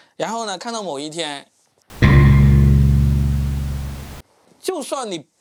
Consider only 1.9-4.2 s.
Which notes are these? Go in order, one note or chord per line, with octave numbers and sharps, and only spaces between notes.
C#2 A#2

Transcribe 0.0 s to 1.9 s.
然后呢，看到某一天，